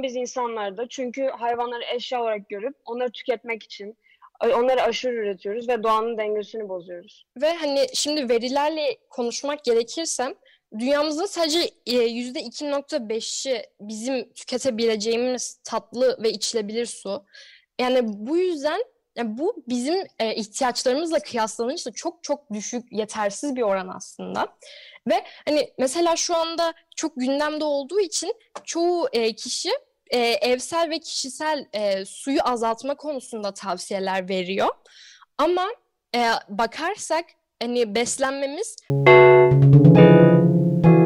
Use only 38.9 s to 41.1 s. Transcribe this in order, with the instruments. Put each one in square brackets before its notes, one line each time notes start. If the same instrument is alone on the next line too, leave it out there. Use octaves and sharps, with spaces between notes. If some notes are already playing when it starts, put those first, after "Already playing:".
Already playing: [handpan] C#3
[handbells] F#4 B4 E5 A5
[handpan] C#3
C#3
D3
E3
[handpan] F3 [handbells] G#4 B4 D#5 G#5
[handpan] E3 [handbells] F#4 A4 D5 F5 G#5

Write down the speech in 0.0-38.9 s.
biz insanlarda. Çünkü hayvanları eşya olarak görüp onları tüketmek için onları aşırı üretiyoruz ve doğanın dengesini bozuyoruz. Ve hani şimdi verilerle konuşmak gerekirse dünyamızın sadece e, yüzde 2.5'i bizim tüketebileceğimiz tatlı ve içilebilir su. Yani bu yüzden yani bu bizim e, ihtiyaçlarımızla kıyaslanınca çok çok düşük, yetersiz bir oran aslında. Ve hani mesela şu anda çok gündemde olduğu için çoğu e, kişi e, evsel ve kişisel e, suyu azaltma konusunda tavsiyeler veriyor. Ama e, bakarsak hani beslenmemiz